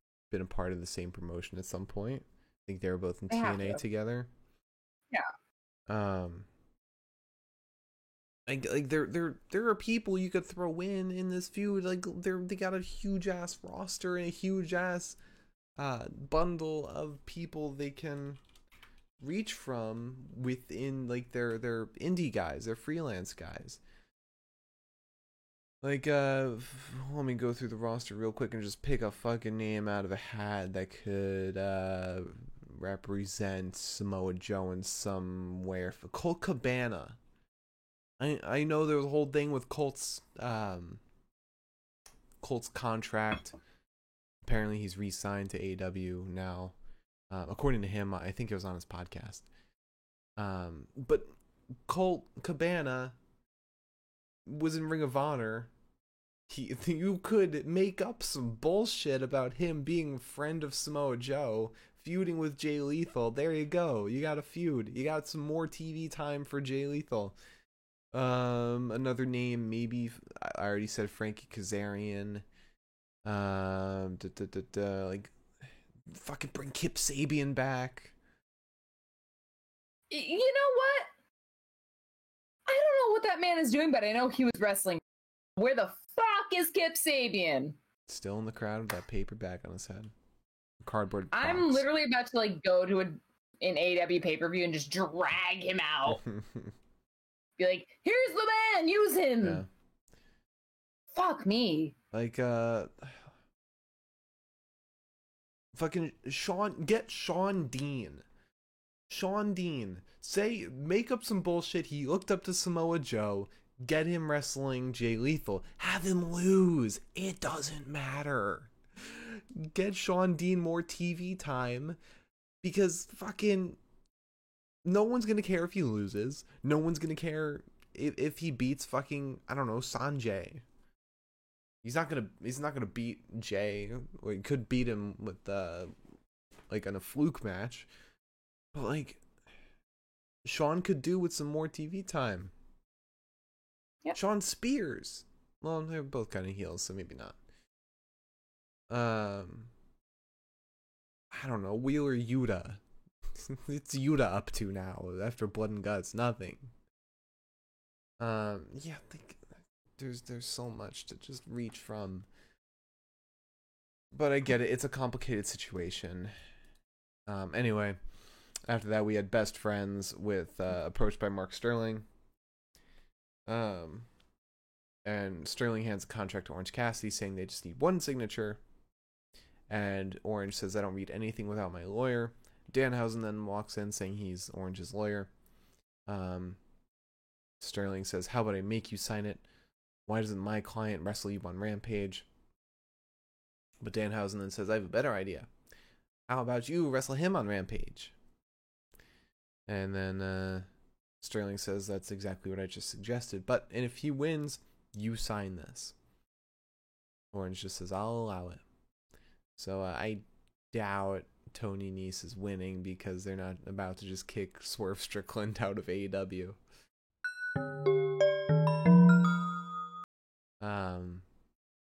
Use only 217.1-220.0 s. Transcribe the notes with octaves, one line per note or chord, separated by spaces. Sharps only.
F#6
D3
G4
D5
D#3
B5
F3
F6
D#6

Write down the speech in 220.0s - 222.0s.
Um,